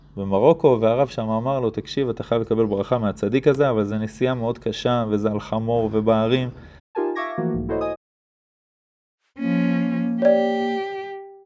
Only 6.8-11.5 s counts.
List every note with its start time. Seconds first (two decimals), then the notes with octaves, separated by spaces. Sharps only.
6.95 D#4 F4 G4 A#4 G#5 A5
7.15 E5 F5 C#6 D6 G#6 A#6
7.38 E3 F3 A3 A#3 F#4
7.54 B1 G#2
7.69 E4 F#4 A4 C5 C#5 D#5
7.81 D#5 G#5 D#6
9.39 F3 A#3 C#4
10.22 G4 C#5 D5